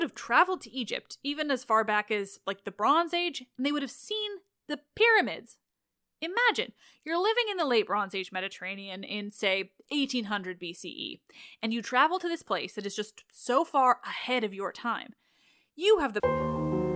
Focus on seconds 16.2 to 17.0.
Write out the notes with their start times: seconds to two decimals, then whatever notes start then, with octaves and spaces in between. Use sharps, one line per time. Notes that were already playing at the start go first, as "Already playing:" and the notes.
16.23 D#2 C5
16.40 D#2
16.56 D#3
16.72 F#3